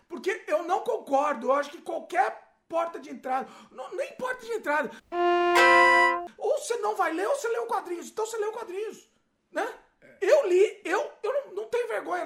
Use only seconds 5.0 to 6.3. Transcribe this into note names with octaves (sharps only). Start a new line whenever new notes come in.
F4
C4 C5 B5 C6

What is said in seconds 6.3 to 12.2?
ou você não vai ler ou você lê o quadrinhos. Então você lê o quadrinhos, né? Eu li, eu, eu não, não tenho vergonha,